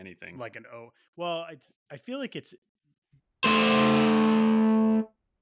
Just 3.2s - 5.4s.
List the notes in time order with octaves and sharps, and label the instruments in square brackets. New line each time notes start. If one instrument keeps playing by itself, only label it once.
[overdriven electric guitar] A3 C5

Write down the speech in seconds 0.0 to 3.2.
anything like an O. Well, it's, I feel like it's